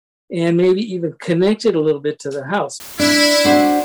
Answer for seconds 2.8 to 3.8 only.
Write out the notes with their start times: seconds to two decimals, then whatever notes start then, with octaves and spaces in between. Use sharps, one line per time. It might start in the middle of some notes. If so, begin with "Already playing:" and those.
2.99 D4 E4
3.45 D4 F#4 C5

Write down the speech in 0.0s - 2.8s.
and maybe even connected a little bit to the house.